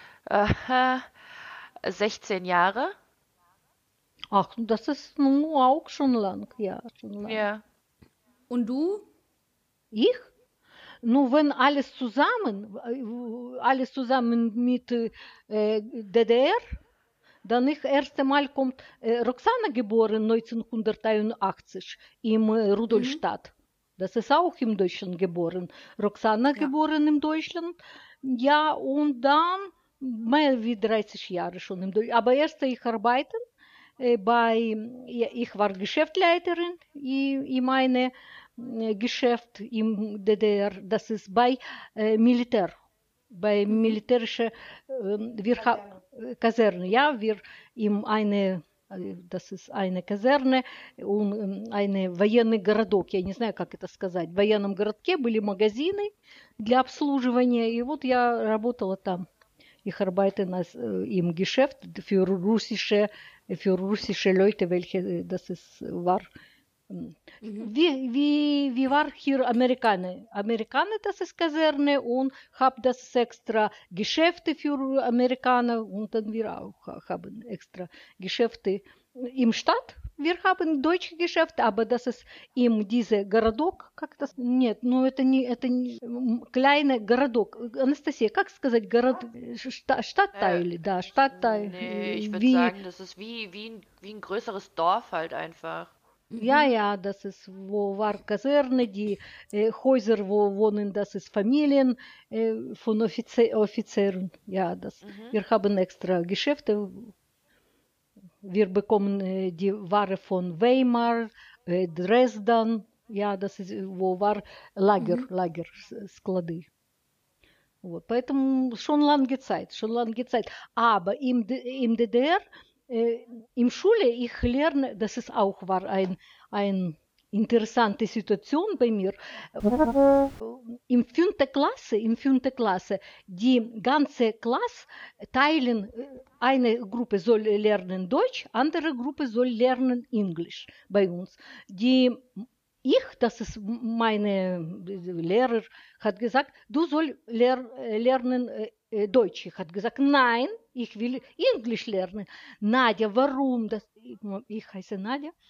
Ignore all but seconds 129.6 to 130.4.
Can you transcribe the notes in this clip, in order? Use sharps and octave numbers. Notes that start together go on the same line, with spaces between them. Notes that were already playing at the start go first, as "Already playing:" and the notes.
G#3
B3
D#4
A#3
C#4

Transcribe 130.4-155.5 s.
Im fünften Klasse, im fünften Klasse, die ganze Klasse teilen, eine Gruppe soll lernen Deutsch, andere Gruppe soll lernen Englisch bei uns. Die ich, das ist meine Lehrer, hat gesagt, du soll ler lernen Nein, ich will Englisch lernen. Nadja, warum das? Ich heiße Nadja,